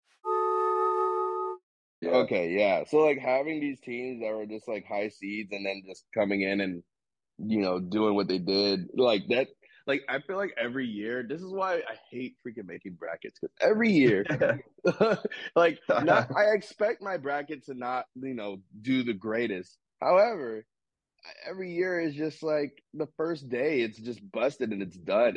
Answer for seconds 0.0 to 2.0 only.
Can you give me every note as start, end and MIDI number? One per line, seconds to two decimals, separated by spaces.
0.25 1.51 66
0.25 1.51 69
0.25 1.51 81
0.25 1.51 87